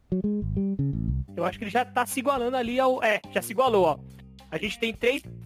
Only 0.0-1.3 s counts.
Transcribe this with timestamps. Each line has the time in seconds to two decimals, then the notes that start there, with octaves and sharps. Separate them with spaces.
0.12 F#3
0.24 G#3
0.42 G#1
0.57 G3
0.79 C#3
0.93 A1
1.08 C2